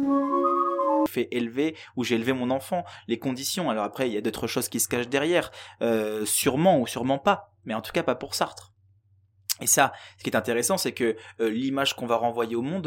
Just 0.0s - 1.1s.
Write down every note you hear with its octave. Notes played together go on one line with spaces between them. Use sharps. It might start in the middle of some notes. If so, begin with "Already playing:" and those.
Already playing: C#4
C#5 C#6
C6
F4 C#6
D#6
C#5 C#6
C#6
D#4 C6
A5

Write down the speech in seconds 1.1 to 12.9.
fait élever ou j'ai élevé mon enfant, les conditions. Alors après il y a d'autres choses qui se cachent derrière, euh, sûrement ou sûrement pas, mais en tout cas pas pour Sartre. Et ça, ce qui est intéressant, c'est que euh, l'image qu'on va renvoyer au monde,